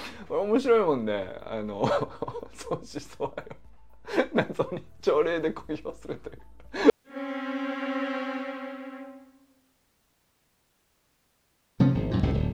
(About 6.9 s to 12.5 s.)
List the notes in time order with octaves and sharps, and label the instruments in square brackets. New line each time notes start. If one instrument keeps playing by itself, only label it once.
[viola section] C4 C#4
[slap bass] C3 F3 B3 C#4
G#1
F#2 A#2
G1 C#2 A2 C3
D1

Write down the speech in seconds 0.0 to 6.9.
これ面白いもんであの相思相愛を謎に朝礼で公表するという。